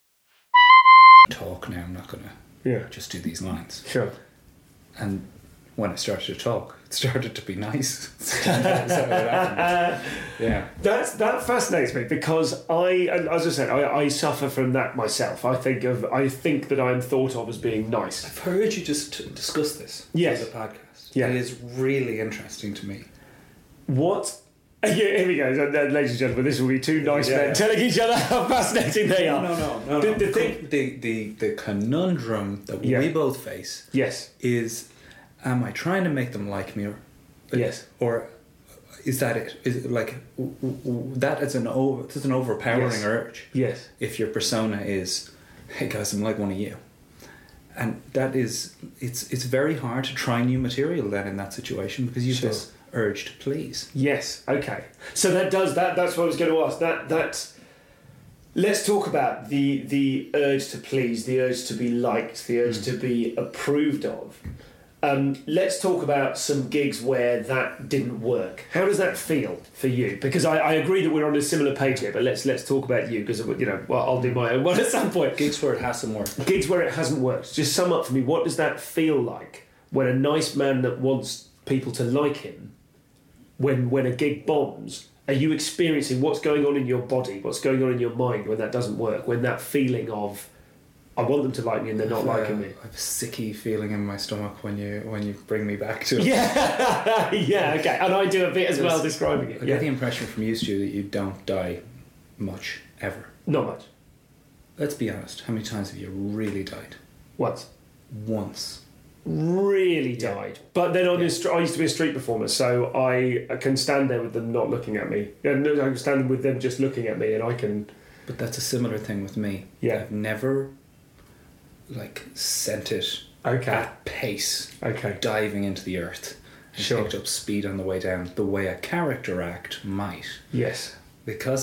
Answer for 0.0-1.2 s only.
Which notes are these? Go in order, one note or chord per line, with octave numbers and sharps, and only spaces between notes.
B5
C6
C6